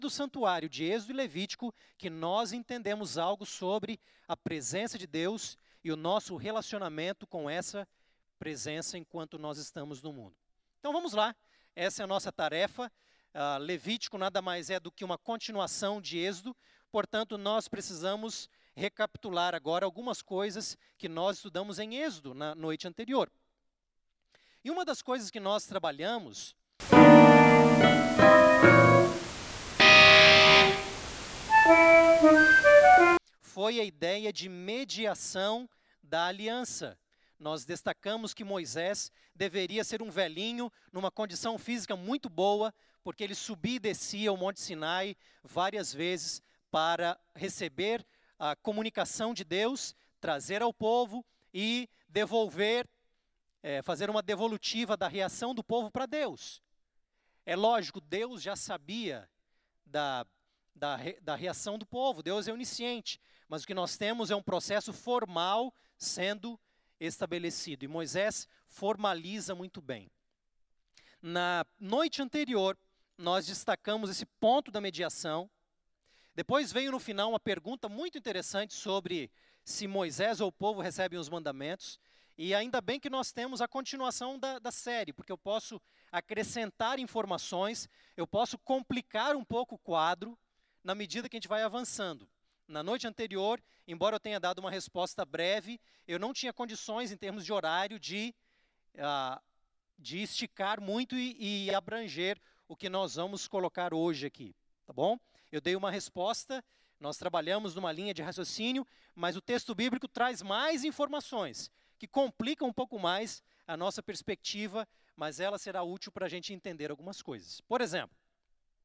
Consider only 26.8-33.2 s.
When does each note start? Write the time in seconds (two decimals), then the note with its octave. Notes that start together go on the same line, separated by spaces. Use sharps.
26.92 D#3 A#3 B3 D4
27.81 E5 F#5
28.19 C4 E4 D#5
28.63 A#2 E3 C#5
29.81 G4 D#5
31.50 A5
31.67 E4
32.22 D#4
32.35 G6
32.64 D5
32.82 F#5
32.99 F4